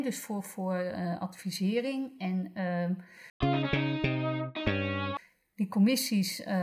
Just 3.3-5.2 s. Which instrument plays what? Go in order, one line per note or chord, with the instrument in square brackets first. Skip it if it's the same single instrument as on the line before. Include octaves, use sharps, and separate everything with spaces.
[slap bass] C#3 [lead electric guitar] F4
[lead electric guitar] D#4
C#4
[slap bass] C#3 [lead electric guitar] D#4
[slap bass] C3
[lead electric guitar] D#4
[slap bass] G2 [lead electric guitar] C#4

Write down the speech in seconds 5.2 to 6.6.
die commissies